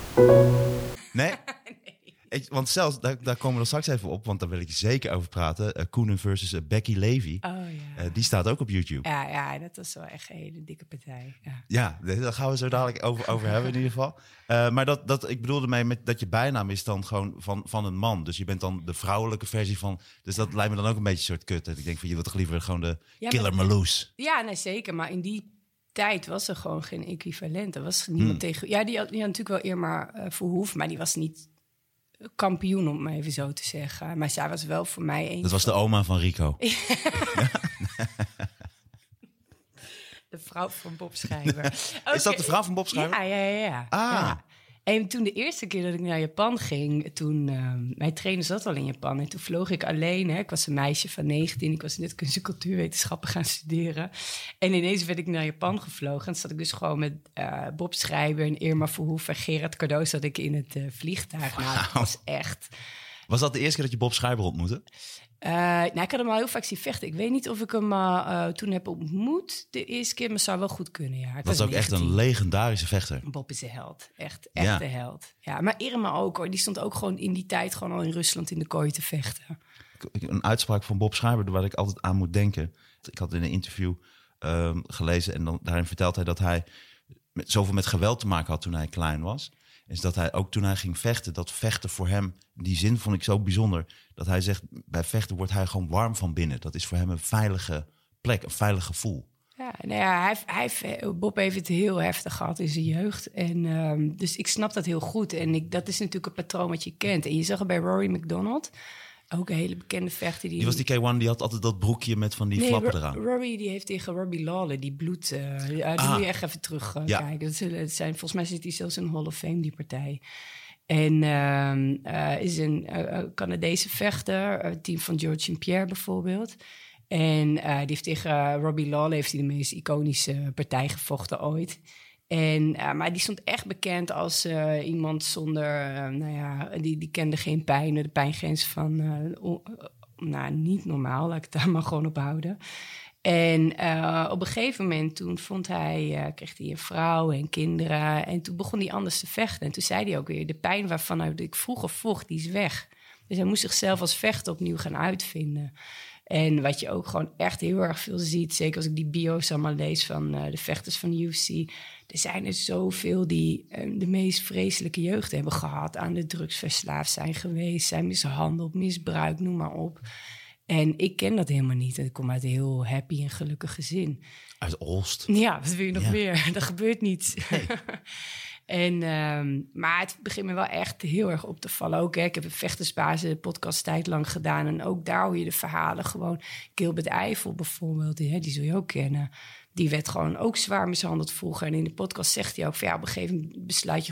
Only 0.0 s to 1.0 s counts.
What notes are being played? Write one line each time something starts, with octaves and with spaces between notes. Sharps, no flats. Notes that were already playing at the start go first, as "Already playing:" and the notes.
B2 B4
C#5
B2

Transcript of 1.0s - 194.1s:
Nee? Ik, want zelfs, daar, daar komen we er straks even op, want daar wil ik zeker over praten. Eh Koenen versus eh, Becky Levy. Oh ja. Eh, die staat ook op YouTube. Ja, ja, dat was wel echt een hele dikke partij. Ja. Ja, daar gaan we zo dadelijk over, over hebben in ieder geval. Eh, maar dat, dat, ik bedoelde mee met dat je bijnaam is dan gewoon van, van een man. Dus je bent dan de vrouwelijke versie van... Dus dat lijkt me dan ook een beetje een soort kut. Dat ik denk van, je wilt toch liever gewoon de killer maar- Marloes. ja, nee, zeker. Maar in die tijd was er gewoon geen equivalent. Er was niemand Hmm. tegen... Ja, die had, die had natuurlijk wel Irma eh Verhoef, maar die was niet kampioen, om het maar even zo te zeggen. Maar zij was wel voor mij een Dat was de oma van Rico. De vrouw van Bob Schrijver. Is dat de vrouw van Bob Schrijver? Ja, ja, ja. ja. Ah. En toen de eerste keer dat ik naar Japan ging, toen, ehm, mijn trainer zat al in Japan. En toen vloog ik alleen, hè. ik was een meisje van 19, ik was net kunst- en cultuurwetenschappen gaan studeren. En ineens werd ik naar Japan gevlogen. En zat ik dus gewoon met eh, Bob Schrijver en Irma Verhoef en Gerard Cadeau zat ik in het eh, vliegtuig. Nou, dat was echt... Was dat de eerste keer dat je Bob Schrijver ontmoette? Eh, nou, ik had hem al heel vaak zien vechten. Ik weet niet of ik hem eh, toen heb ontmoet de eerste keer, maar zou wel goed kunnen, ja. Ik is was ook echt 19. een legendarische vechter. Bob is een held. Echt, echt Ja. een held. Ja, maar Irma ook hoor. Die stond ook gewoon in die tijd gewoon al in Rusland in de kooi te vechten. Een uitspraak van Bob Schrijver waar ik altijd aan moet denken. Ik had in een interview ehm, gelezen en dan, daarin vertelt hij dat hij met, zoveel met geweld te maken had toen hij klein was. Is dat hij ook toen hij ging vechten, dat vechten voor hem, die zin vond ik zo bijzonder. Dat hij zegt, bij vechten wordt hij gewoon warm van binnen. Dat is voor hem een veilige plek, een veilig gevoel. Ja, nou ja, hij, hij, Bob heeft het heel heftig gehad in zijn jeugd. En, ehm, dus ik snap dat heel goed. En ik, dat is natuurlijk een patroon wat je kent. En je zag het bij Rory McDonald. Ook een hele bekende vechter. Die, Die was die K1, die had altijd dat broekje met van die Nee, flappen eraan. Rory die heeft tegen Robbie Lawler die bloed. die Ah. moet je echt even terug eh, Ja. kijken. Dat zijn, volgens mij zit hij zelfs in Hall of Fame, die partij. En ehm, eh, is een Canadese vechter, het team van George St. Pierre bijvoorbeeld. En die heeft tegen Robbie Lawler heeft hij de meest iconische partij gevochten ooit. En, eh, maar die stond echt bekend als eh, iemand zonder, eh, nou ja, die, die kende geen pijn, de pijngrens van, nou, niet normaal, laat ik het daar maar gewoon op houden. En op een gegeven moment toen vond hij, kreeg hij een vrouw en kinderen. En toen begon hij anders te vechten. En toen zei hij ook weer, de pijn waarvan ik vroeger vocht, die is weg. Dus hij moest zichzelf als vechter opnieuw gaan uitvinden. En wat je ook gewoon echt heel erg veel ziet, zeker als ik die bio's allemaal lees van uh, de vechters van de UFC. Er zijn er zoveel die uh, de meest vreselijke jeugd hebben gehad, aan de drugsverslaafd zijn geweest, zijn mishandeld, misbruikt, noem maar op. En ik ken dat helemaal niet. Ik kom uit een heel happy en gelukkig gezin. Uit Olst. Ja, wat wil je nog ja. meer? Dat gebeurt niet. Nee. en, um, maar het begint me wel echt heel erg op te vallen. Ook, hè, ik heb een vechtersbasis podcast tijd lang gedaan. En ook daar hoor je de verhalen gewoon. Gilbert Eiffel bijvoorbeeld, die, hè, die zul je ook kennen. Die werd gewoon ook zwaar mishandeld vroeger. En in de podcast zegt hij ook van ja, op een gegeven moment besluit je